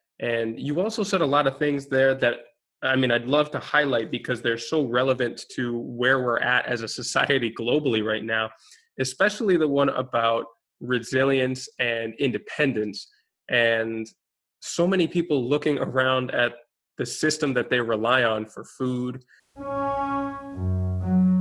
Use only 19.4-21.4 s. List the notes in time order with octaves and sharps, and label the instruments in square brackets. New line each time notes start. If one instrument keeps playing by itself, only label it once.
[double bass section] C#4
F#2
F#3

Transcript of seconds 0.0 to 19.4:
And you also said a lot of things there that I mean, I'd love to highlight because they're so relevant to where we're at as a society globally right now, especially the one about resilience and independence. And so many people looking around at the system that they rely on for food